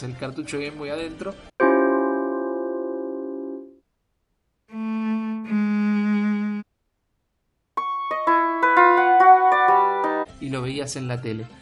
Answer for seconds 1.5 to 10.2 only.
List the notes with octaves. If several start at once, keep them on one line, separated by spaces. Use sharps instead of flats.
C#4 E4 F4 G4 C5
A3
G#3
C#6
D#5
E4
B4
F4
F#5
F#4
D5
G3
D#4